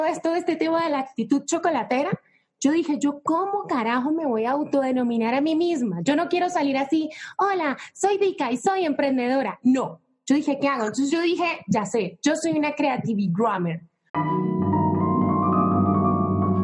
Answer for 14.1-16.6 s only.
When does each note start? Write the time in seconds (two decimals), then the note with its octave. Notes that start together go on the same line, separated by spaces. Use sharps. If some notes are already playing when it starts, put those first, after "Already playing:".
14.15 D#3 B5
14.29 F#3
14.44 A3
14.58 G2 B5
14.72 D#3 A#5
14.86 F#3
14.94 B5
15.00 A3 C6
15.15 G2
15.21 C6
15.29 D#3 C#6
15.42 F#3 D6
15.52 D#6
15.57 A3 D6
15.71 G2 D#6
15.86 D#3 D6
15.94 C#6
16.00 F#3 D6
16.14 A3
16.28 G2
16.42 F#3 C#6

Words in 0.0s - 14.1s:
es todo este tema de la actitud chocolatera, yo dije, yo cómo carajo me voy a autodenominar a mí misma. Yo no quiero salir así, hola, soy Vika y soy emprendedora. No, yo dije, ¿qué hago? Entonces yo dije, ya sé, yo soy una creativity grammar.